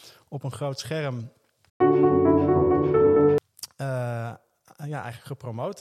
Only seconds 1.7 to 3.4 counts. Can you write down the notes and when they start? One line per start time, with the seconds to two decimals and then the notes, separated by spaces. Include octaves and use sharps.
1.80 D3 F#4
1.95 D3
2.03 F#4
2.10 F#2
2.25 D3 E4
2.41 D3
2.48 F#4
2.56 E2
2.71 D3 F#4
2.86 D3
2.94 A4
3.01 G2
3.16 D3 A4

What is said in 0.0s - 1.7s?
op een groot scherm.